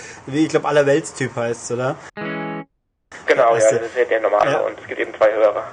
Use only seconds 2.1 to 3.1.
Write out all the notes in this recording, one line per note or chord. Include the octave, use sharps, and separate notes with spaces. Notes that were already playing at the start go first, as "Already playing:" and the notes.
E3 G#3 C#4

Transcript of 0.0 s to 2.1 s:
Wie, ich glaube, Allerweltstyp heißt oder?